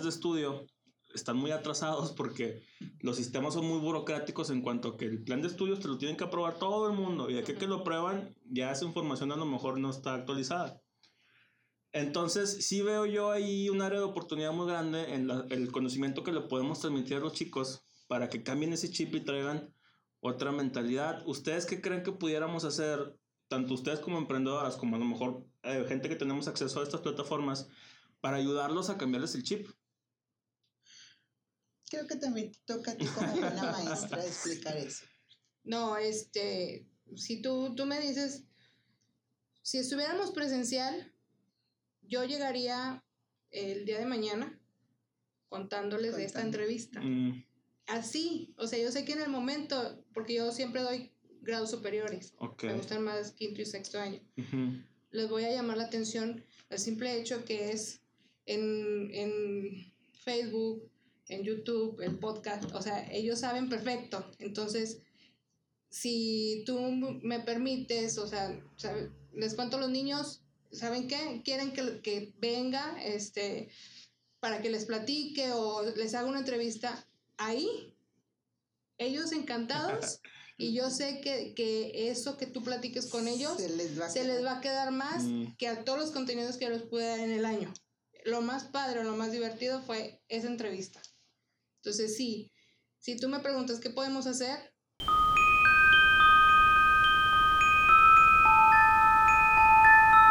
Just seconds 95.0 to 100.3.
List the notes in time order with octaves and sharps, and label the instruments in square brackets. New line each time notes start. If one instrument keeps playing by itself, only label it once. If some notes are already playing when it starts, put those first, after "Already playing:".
Already playing: [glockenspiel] G7
D#6
D#7
G6
G7
D#6
D#7
G6
G7
D#6
D#7
E6
D#7
A5
A6
E6
D#7
A5
A6
E6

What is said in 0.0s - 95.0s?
de estudio están muy atrasados porque los sistemas son muy burocráticos en cuanto a que el plan de estudios te lo tienen que aprobar todo el mundo y de a que lo prueban ya esa información a lo mejor no está actualizada. Entonces, sí veo yo ahí un área de oportunidad muy grande en la- el conocimiento que le podemos transmitir a los chicos para que cambien ese chip y traigan otra mentalidad. ¿Ustedes qué creen que pudiéramos hacer, tanto ustedes como emprendedoras, como a lo mejor eh, gente que tenemos acceso a estas plataformas, para ayudarlos a cambiarles el chip? Creo que también te toca a ti como buena maestra explicar eso. No, este, si tú, tú me dices, si estuviéramos presencial, yo llegaría el día de mañana contándoles de esta entrevista. Mm, Así, o sea, yo sé que en el momento, porque yo siempre doy grados superiores, ok. me gustan más quinto y sexto año, les voy a llamar la atención el simple hecho que es en, en Facebook, en YouTube, el podcast, o sea, ellos saben perfecto. Entonces, si tú me permites, o sea, les cuento a los niños, ¿saben qué? Quieren que, que venga este, para que les platique o les haga una entrevista ahí. Ellos encantados. y yo sé que, que, eso que tú platiques con ellos Se les va a se quedar. les va a quedar más Mm. que a todos los contenidos que les pude dar en el año. Lo más padre, lo más divertido fue esa entrevista. Entonces, sí, si tú me preguntas qué podemos hacer,